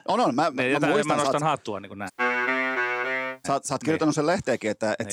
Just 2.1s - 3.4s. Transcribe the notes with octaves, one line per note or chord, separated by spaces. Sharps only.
B2
C3
B2
C3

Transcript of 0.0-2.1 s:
On, on. Mä, mä, Niin, mä mä, muistan, mä sä, nostan oot- hattua niin kuin näin.